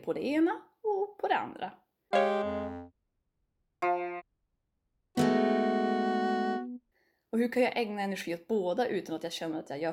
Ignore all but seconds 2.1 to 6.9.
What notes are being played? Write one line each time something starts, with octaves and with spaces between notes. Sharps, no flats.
G#3 G4 C#5 F5
F2
F3
G#3 A3 B3 D#4 F#4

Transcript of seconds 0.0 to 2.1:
på det ena och på det andra?